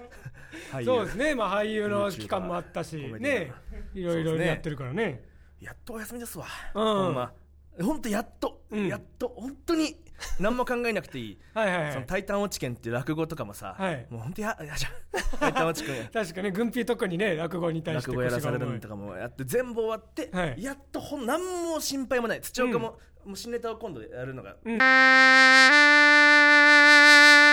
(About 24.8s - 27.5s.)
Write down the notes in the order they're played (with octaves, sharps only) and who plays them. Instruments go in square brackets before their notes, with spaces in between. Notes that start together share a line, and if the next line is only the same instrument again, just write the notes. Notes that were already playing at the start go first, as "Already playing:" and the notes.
Already playing: [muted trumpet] C4
D4